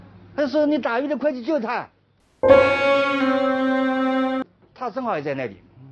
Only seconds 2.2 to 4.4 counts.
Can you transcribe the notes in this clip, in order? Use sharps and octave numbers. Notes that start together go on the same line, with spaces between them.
C5
C#4 C#5
C4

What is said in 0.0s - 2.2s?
他说你打鱼的快去救他，